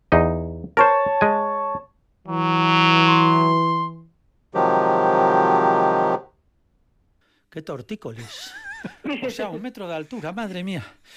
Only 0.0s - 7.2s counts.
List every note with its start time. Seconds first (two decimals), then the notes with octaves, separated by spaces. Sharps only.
0.12 E2 D#4 D#5
0.77 A#4 C5 C#5 A5
1.21 G#3 G#5
2.28 E3 F#3
3.08 C6
4.55 C3 D#3 F3 F#3 G#3 G4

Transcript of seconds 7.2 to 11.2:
¡Qué tortícolis! O sea, un metro de altura, madre mía.